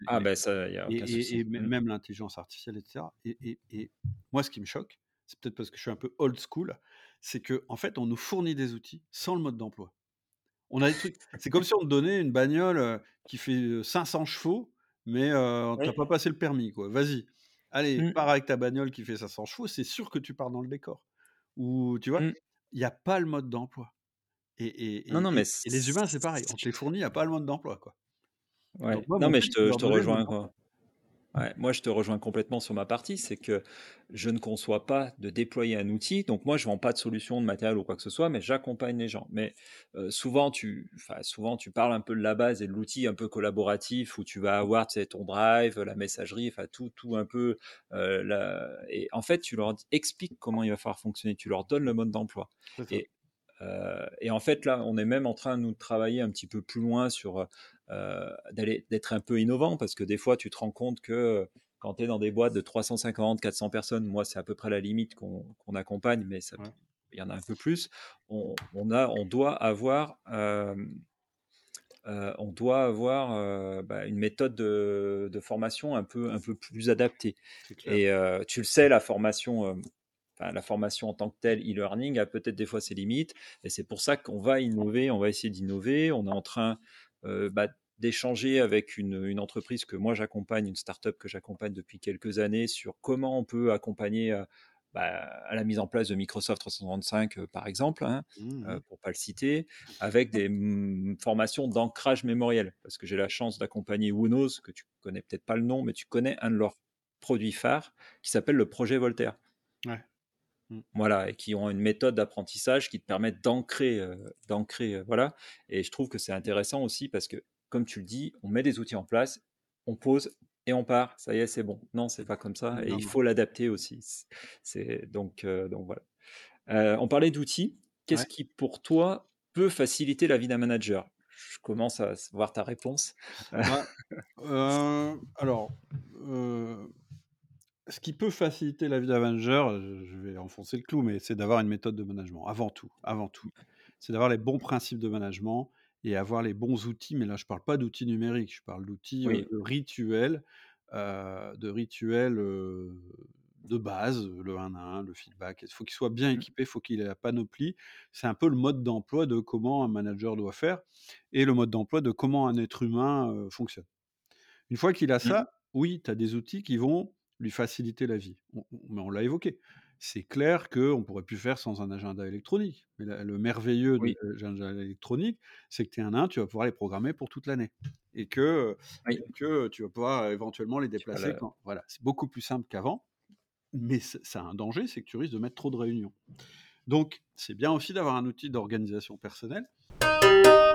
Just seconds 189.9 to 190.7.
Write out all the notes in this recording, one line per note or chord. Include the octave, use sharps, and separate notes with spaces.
D#4
G3
D#4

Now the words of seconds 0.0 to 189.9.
ah, ben ça, y a aucun et, et, mmh. même l'intelligence artificielle, etc. Et, et, moi, ce qui me choque, c'est peut-être parce que je suis un peu old school, c'est qu'en en fait, on nous fournit des outils sans le mode d'emploi. On a des trucs. C'est comme si on te donnait une bagnole euh, qui fait 500 chevaux, mais euh, tu n'as pas passé le permis. quoi. Vas-y. Allez, mmh. pars avec ta bagnole qui fait 500 chevaux, c'est sûr que tu pars dans le décor. Ou tu vois, mmh. il n'y a pas le mode d'emploi. Et, non, non, mais les humains, c'est pareil. On te les fournit, il n'y a pas le mode d'emploi. quoi. non, mais je te, je te rejoins. Quoi moi, je te rejoins complètement sur ma partie, c'est que je ne conçois pas de déployer un outil. Donc moi, je vends pas de solution de matériel ou quoi que ce soit, mais j'accompagne les gens. Mais euh, souvent, tu, enfin, souvent, tu parles un peu de la base et de l'outil un peu collaboratif où tu vas avoir, tu sais, ton drive, la messagerie, enfin tout, tout un peu. Euh, la... Et en fait, tu leur expliques comment il va falloir fonctionner. Tu leur donnes le mode d'emploi. Et et en fait, là, on est même en train de nous travailler un petit peu plus loin sur euh, d'aller d'être un peu innovant parce que des fois, tu te rends compte que quand tu es dans des boîtes de 350, 400 personnes, moi, c'est à peu près la limite qu'on accompagne, mais ça, il y en a un peu plus. On, on a, on doit avoir euh, euh, on doit avoir euh, bah, une méthode de, de, formation un peu, un peu plus adaptée. Et euh, tu le sais, la formation, la formation en tant que telle, e-learning, a peut-être des fois ses limites. Et c'est pour ça qu'on va innover, on va essayer d'innover. On est en train euh, bah, d'échanger avec une, une, entreprise que moi j'accompagne, une startup que j'accompagne depuis quelques années sur comment on peut accompagner euh, bah, à la mise en place de Microsoft 365 euh, par exemple, hein, mmh pour pas le citer, avec des formations d'ancrage mémoriel, parce que j'ai la chance d'accompagner Wunos, que tu connais peut-être pas le nom, mais tu connais un de leurs produits phares qui s'appelle le projet Voltaire. Ouais. Mmh. Voilà, et qui ont une méthode d'apprentissage qui te permet d'ancrer, euh, d'ancrer, euh, voilà. Et je trouve que c'est intéressant aussi parce que, comme tu le dis, on met des outils en place, on pose et on part. Ça y est, c'est bon. Non, c'est pas comme ça, et il faut l'adapter aussi. C'est donc, euh, donc voilà. on parlait d'outils. Qu'est-ce qui, pour toi, peut faciliter la vie d'un manager? Je commence à voir ta réponse. alors ce qui peut faciliter la vie d'un manager, je vais enfoncer le clou, mais c'est d'avoir une méthode de management. Avant tout, avant tout, c'est d'avoir les bons principes de management et avoir les bons outils. Mais là, je ne parle pas d'outils numériques, je parle d'outils euh, de rituels, euh, de rituels euh, de base, le 1 à 1, le feedback. Il faut qu'il soit bien mmh. équipé, il faut qu'il ait la panoplie. C'est un peu le mode d'emploi de comment un manager doit faire et le mode d'emploi de comment un être humain fonctionne. Une fois qu'il a mmh. ça, oui, tu as des outils qui vont lui faciliter la vie. mais on l'a évoqué. C'est clair qu'on pourrait plus faire sans un agenda électronique. Mais le merveilleux de l'agenda électronique, c'est que tu es un 1, tu vas pouvoir les programmer pour toute l'année. Et que, que tu vas pouvoir éventuellement les déplacer. Quand, voilà, c'est beaucoup plus simple qu'avant. Mais ça a un danger, c'est que tu risques de mettre trop de réunions. Donc, c'est bien aussi d'avoir un outil d'organisation personnelle